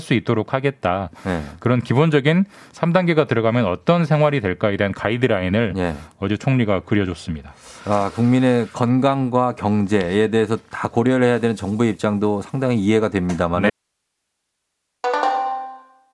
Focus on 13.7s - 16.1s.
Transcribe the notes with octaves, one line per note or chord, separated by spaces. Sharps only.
B3
D4
C4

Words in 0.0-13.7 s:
수 있도록 하겠다. 네. 그런 기본적인 3단계가 들어가면 어떤 생활이 될까에 대한 가이드라인을 예. 어제 총리가 그려줬습니다. 아, 국민의 건강과 경제에 대해서 다 고려를 해야 되는 정부의 입장도 상당히 이해가 됩니다만은